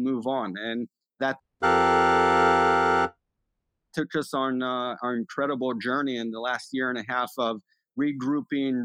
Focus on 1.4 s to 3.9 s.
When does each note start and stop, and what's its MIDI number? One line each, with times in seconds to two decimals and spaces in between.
1.63 3.05 41
1.63 3.05 67
1.63 3.05 69
1.63 3.05 70
1.63 3.05 77
1.63 3.05 90